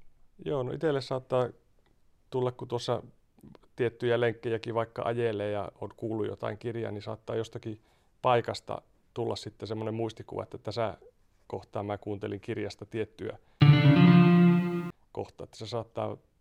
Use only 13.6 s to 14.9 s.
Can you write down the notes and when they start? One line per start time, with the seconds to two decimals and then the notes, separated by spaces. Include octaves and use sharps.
13.62 D3
13.73 D4
13.85 C#3
13.96 F3
14.07 F3